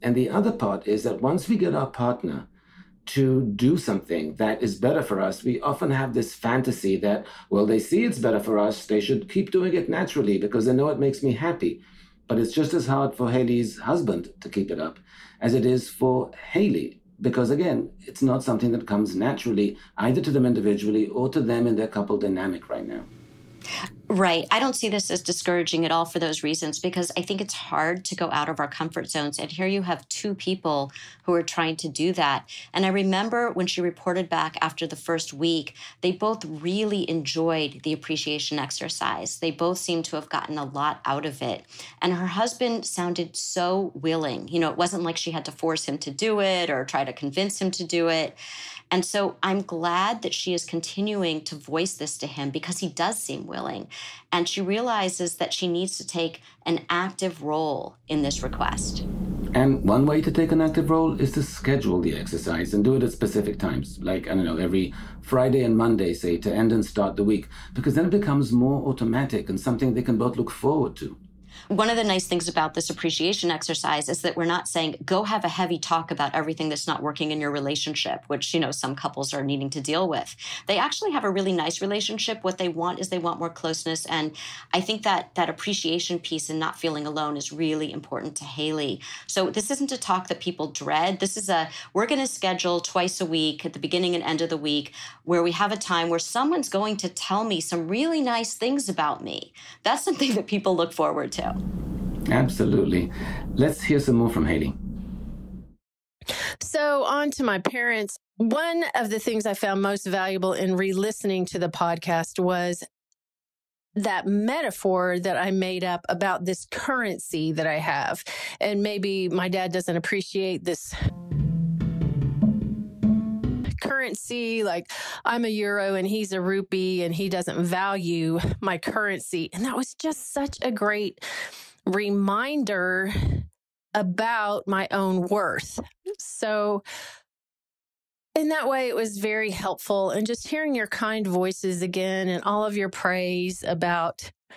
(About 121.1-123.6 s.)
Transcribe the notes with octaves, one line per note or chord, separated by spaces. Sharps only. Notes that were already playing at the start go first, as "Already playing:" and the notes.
Already playing: F3
D3
E3
E3
D3
D3
F3
G#3
A3
B3